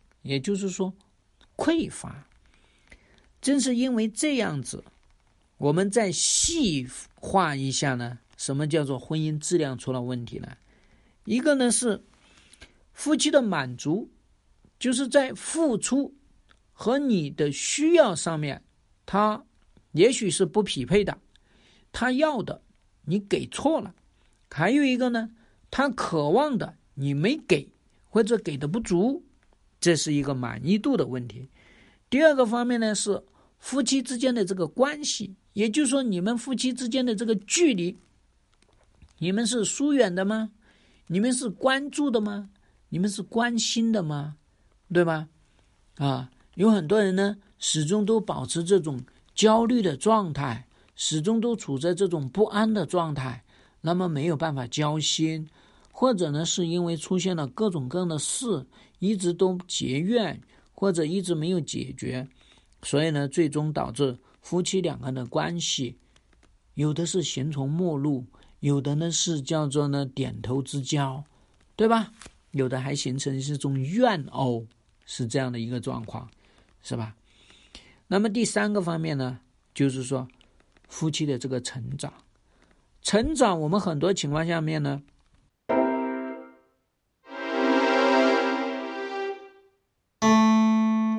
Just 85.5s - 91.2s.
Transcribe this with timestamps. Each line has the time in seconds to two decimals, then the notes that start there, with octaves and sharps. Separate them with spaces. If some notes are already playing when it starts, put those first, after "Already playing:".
85.69 C4 E4 G4 A#4 C5
87.22 C4 C#4 E4 G4 A#4 C5
88.72 G4
90.22 A3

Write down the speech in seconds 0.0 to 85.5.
也就是说，匮乏。正是因为这样子，我们再细化一下呢？什么叫做婚姻质量出了问题呢？一个呢是夫妻的满足，就是在付出和你的需要上面，他也许是不匹配的，他要的你给错了；还有一个呢，他渴望的你没给，或者给的不足。这是一个满意度的问题。第二个方面呢，是夫妻之间的这个关系，也就是说，你们夫妻之间的这个距离，你们是疏远的吗？你们是关注的吗？你们是关心的吗？对吧？啊，有很多人呢，始终都保持这种焦虑的状态，始终都处在这种不安的状态，那么没有办法交心。或者呢，是因为出现了各种各样的事，一直都结怨，或者一直没有解决，所以呢，最终导致夫妻两个人的关系，有的是形同陌路，有的呢是叫做呢点头之交，对吧？有的还形成这种怨偶，是这样的一个状况，是吧？那么第三个方面呢，就是说夫妻的这个成长，成长，我们很多情况下面呢。